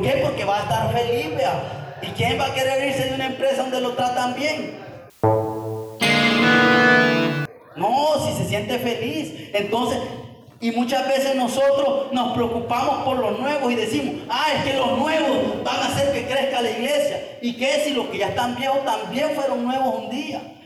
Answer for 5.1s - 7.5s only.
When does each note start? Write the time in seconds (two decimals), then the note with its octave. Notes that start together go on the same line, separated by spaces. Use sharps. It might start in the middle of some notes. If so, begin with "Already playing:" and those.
5.24 A2
6.02 D3 G#3 A#3 C7
6.42 E3 B3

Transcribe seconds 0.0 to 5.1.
qué? Porque va a estar feliz. ¿Y quién va a querer irse de una empresa donde lo tratan bien?